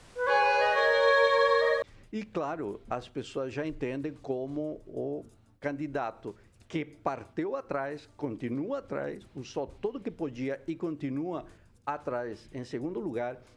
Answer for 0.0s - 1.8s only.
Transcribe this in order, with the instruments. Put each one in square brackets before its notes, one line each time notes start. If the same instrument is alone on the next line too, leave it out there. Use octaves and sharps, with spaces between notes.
[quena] B4
[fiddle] G#4 [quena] C#5
[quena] B4
D#5
[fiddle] A#4 [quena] C#5
[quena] D#5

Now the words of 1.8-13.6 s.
E, claro, as pessoas já entendem como o candidato que partiu atrás, continua atrás, usou tudo que podia e continua atrás em segundo lugar.